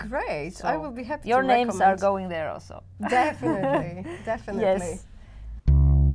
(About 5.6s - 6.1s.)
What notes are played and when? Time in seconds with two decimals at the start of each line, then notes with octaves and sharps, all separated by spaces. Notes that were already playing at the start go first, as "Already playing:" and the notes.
5.68 C#2